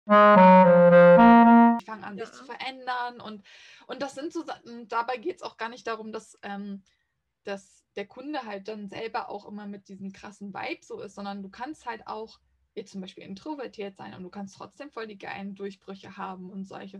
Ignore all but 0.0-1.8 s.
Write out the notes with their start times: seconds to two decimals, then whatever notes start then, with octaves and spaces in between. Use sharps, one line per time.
0.10 G#3
0.36 F#3
0.64 F3
0.90 F3
1.17 A#3
1.45 A#3